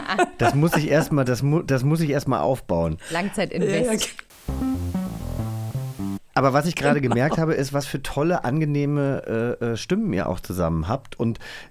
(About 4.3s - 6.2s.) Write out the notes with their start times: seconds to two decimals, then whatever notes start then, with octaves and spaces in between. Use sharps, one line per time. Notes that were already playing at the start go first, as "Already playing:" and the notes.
4.48 C2
4.61 C4
4.74 F2
4.94 F#3
5.06 A1
5.20 E1
5.39 A2
5.74 C3
5.99 G2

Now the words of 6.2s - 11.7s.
Aber was ich gerade gemerkt habe, ist, was für tolle, angenehme äh, Stimmen ihr auch zusammen habt. Und